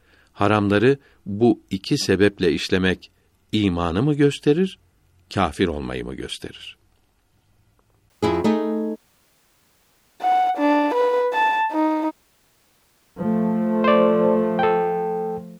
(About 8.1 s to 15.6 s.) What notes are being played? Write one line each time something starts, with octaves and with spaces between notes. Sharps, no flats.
F2 E4 G#4
A3 D#4 G#4
F#5
D4
B4
A5
D#4
F3 A3
C5 D5
A4 G5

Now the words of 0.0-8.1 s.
Haramları bu iki sebeple işlemek imanı mı gösterir, kafir olmayı mı gösterir?